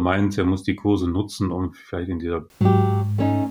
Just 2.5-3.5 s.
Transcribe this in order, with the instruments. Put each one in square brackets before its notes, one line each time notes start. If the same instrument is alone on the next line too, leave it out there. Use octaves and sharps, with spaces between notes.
[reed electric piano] G#2 [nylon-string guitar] F#3 G4
[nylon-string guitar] A3 C#4 D#4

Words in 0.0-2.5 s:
meint, er muss die Kurse nutzen, um vielleicht in dieser